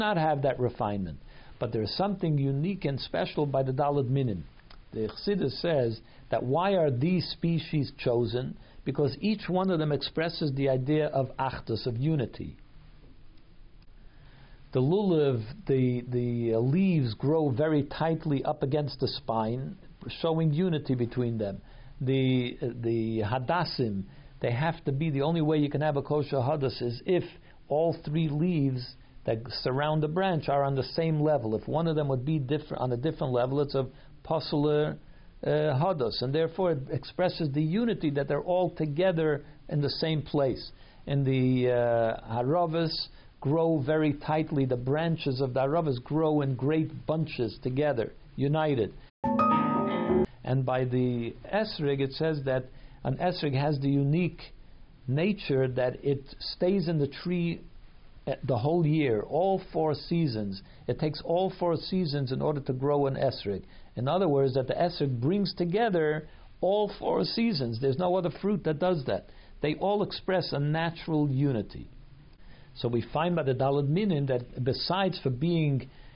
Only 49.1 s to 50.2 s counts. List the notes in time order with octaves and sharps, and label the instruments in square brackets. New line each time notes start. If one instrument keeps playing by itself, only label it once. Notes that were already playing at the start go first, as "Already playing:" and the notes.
[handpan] A3 B3 C#5 [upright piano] A5
[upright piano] D5 [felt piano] D#6
[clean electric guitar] E2 D3 D#3 [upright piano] A#5
[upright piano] F4 G4 D5
[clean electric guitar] A#2 F3
[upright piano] D2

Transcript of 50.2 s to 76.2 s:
And by the esrig, it says that an esrig has the unique nature that it stays in the tree uh, the whole year, all four seasons. It takes all four seasons in order to grow an esrig. In other words, that the esrig brings together all four seasons. There's no other fruit that does that. They all express a natural unity. So we find by the Dalad Minin that besides for being